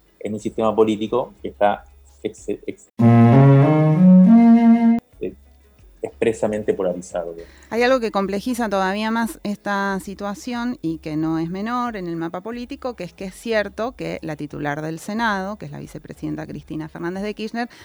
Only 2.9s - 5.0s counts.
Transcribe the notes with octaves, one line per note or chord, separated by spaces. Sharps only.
A#2
C#3
D#3
F#3
A#3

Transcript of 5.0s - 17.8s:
expresamente polarizado. Hay algo que complejiza todavía más esta situación y que no es menor en el mapa político, que es que es cierto que la titular del Senado, que es la vicepresidenta Cristina Fernández de Kirchner,